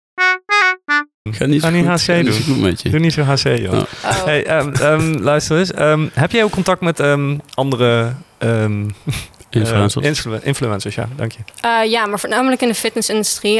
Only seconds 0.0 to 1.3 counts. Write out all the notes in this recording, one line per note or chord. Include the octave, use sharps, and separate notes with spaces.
F#4
G#4
F#4
D4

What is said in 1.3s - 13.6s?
Niet Ga zo niet. HC Gaat niet zo doen. goed met je. Doe niet zo HC, joh. Ja. oh. Hey, ehm, ehm, luister eens. Ehm, heb jij ook contact met ehm, andere ehm, Influencers. eh, influ- influencers? Ja, dank je. Eh, ja, maar voornamelijk in de fitnessindustrie.